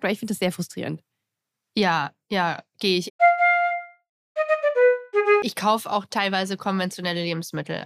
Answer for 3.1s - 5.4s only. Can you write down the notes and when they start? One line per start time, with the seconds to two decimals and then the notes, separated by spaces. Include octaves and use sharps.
3.20 F5
3.39 F5
4.37 D#5
4.49 D#5
4.63 D5
4.75 B4
5.14 G#4
5.25 G#4